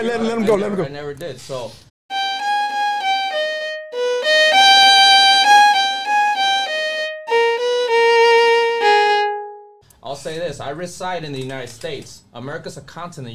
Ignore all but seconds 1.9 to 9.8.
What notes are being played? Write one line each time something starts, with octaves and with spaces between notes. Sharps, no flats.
G5
G#5
G#5
G5
D#5
B4
D#5
G5
G#5
G5
G#5
G5
D#5
A#4
B4
A#4
G#4